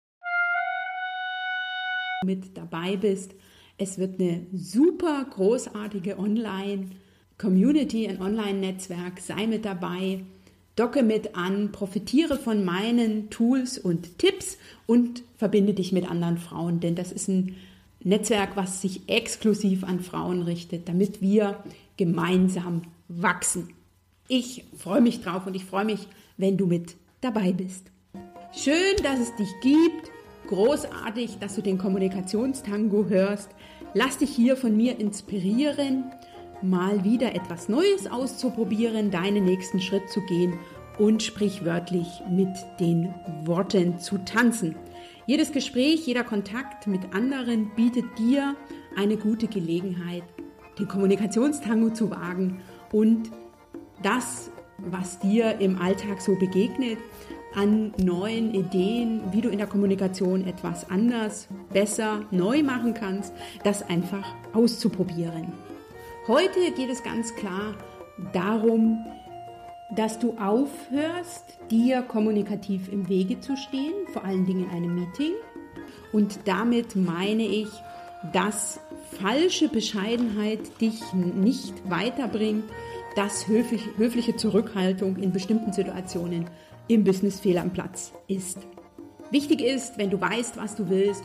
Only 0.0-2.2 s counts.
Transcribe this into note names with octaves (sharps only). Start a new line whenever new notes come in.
F5
F#5
F#5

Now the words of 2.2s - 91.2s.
mit dabei bist. Es wird eine super großartige Online- Community, ein Online-Netzwerk, sei mit dabei, docke mit an, profitiere von meinen Tools und Tipps und verbinde dich mit anderen Frauen, denn das ist ein Netzwerk, was sich exklusiv an Frauen richtet, damit wir gemeinsam wachsen. Ich freue mich drauf und ich freue mich, wenn du mit dabei bist. Schön, dass es dich gibt. Großartig, dass du den Kommunikationstango hörst. Lass dich hier von mir inspirieren mal wieder etwas Neues auszuprobieren, deinen nächsten Schritt zu gehen und sprichwörtlich mit den Worten zu tanzen. Jedes Gespräch, jeder Kontakt mit anderen bietet dir eine gute Gelegenheit, den Kommunikationstango zu wagen und das, was dir im Alltag so begegnet, an neuen Ideen, wie du in der Kommunikation etwas anders, besser, neu machen kannst, das einfach auszuprobieren. Heute geht es ganz klar darum, dass du aufhörst, dir kommunikativ im Wege zu stehen, vor allen Dingen in einem Meeting. Und damit meine ich, dass falsche Bescheidenheit dich nicht weiterbringt, dass höfliche Zurückhaltung in bestimmten Situationen im Business fehl am Platz ist. Wichtig ist, wenn du weißt, was du willst